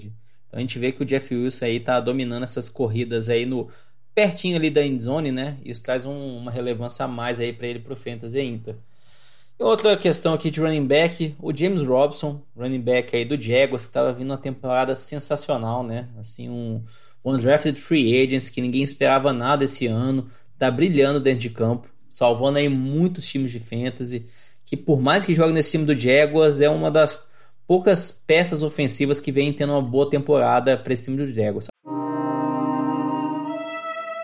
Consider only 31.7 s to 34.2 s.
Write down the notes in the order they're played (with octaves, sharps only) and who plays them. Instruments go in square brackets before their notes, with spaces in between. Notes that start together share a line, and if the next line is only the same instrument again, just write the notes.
[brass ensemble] C3 D#3 C4 [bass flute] D4 [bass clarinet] D#4
[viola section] E5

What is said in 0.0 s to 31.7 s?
Então a gente vê que o Jeff Wilson aí tá dominando essas corridas aí no pertinho ali da endzone, né? Isso traz um, uma relevância a mais aí para ele pro Fantasy ainda. E outra questão aqui de running back, o James Robson, running back aí do Jaguars, que estava vindo uma temporada sensacional, né? Assim, um undrafted free agents que ninguém esperava nada esse ano, tá brilhando dentro de campo, salvando aí muitos times de fantasy, que por mais que jogue nesse time do Jaguars, é uma das poucas peças ofensivas que vem tendo uma boa temporada para esse time do Jaguars.